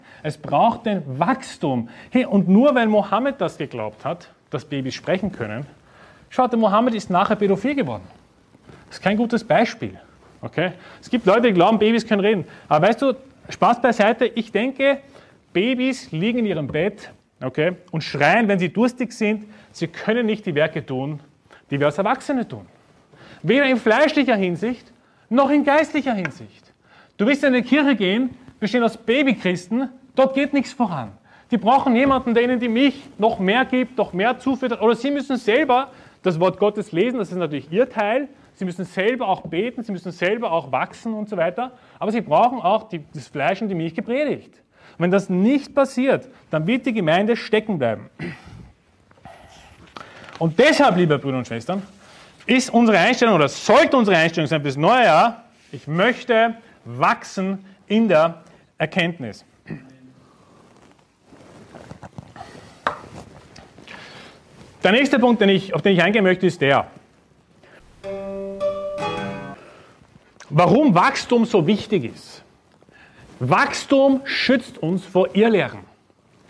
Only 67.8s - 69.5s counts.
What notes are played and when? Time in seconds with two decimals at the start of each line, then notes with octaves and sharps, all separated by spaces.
68.04 G3
68.60 D5
68.98 G2 E3 G#4
69.17 C#3